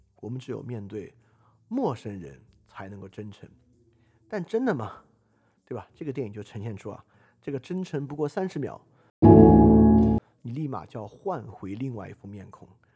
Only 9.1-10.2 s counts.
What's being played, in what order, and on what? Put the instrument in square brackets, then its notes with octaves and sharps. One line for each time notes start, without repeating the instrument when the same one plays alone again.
[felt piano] A1 D2 A3 G#5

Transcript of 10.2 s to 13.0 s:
你立马就要换回另外一副面孔，